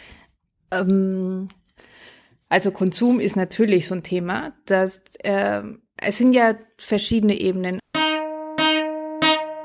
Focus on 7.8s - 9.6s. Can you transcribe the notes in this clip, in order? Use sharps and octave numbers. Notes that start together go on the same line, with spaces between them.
D#4
D#4
D#4